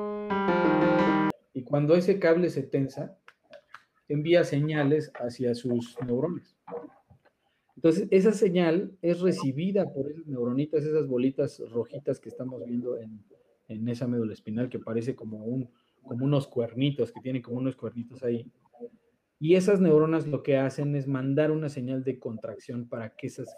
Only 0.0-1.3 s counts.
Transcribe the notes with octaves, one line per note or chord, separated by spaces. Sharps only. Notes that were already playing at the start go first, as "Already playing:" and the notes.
Already playing: G#3
G3
F3
D#3
F3
G3
D#3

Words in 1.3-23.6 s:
Y cuando ese cable se tensa, envía señales hacia sus neuronas. Entonces, esa señal es recibida por esas neuronitas, esas bolitas rojitas que estamos viendo en, esa médula espinal, que parece como, un, como unos cuernitos, que tiene como unos cuernitos ahí. Y esas neuronas lo que hacen es mandar una señal de contracción para que esas